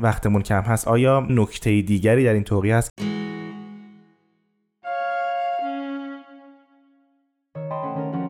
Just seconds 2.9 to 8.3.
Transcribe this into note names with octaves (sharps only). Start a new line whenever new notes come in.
E3 G#3 F#4
C#5 F5
C#4
D#3 C#5 E6
D#5 G5 A5 B5 C6
A3 C#4 C5 F#5 A5
D#3 C#4 A#4
F3 C#4 F#4 G4 A#4 F#5